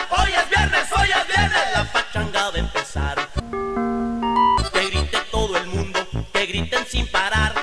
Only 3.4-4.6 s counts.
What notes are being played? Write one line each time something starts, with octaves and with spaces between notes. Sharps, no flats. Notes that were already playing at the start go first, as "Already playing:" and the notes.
Already playing: A#3
G4
A#3
A#3
G4 A#5
B5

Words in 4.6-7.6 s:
Que grite todo el mundo, que griten sin parar.